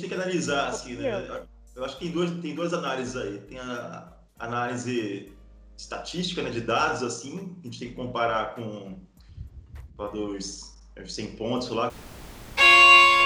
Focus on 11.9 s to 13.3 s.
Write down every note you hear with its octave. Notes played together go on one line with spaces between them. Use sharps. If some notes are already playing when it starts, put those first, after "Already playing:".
F4 C#5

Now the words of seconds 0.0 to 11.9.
tem que analisar, assim, né? Eu acho que tem duas, tem duas análises aí. Tem a análise estatística, né, de dados, assim, a gente tem que comparar com a dos 100 pontos lá